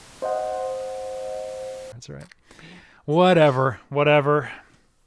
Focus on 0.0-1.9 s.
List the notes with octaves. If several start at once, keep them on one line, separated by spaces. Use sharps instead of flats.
C5 D#5 F#5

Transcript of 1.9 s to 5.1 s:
That's right. Whatever. Whatever.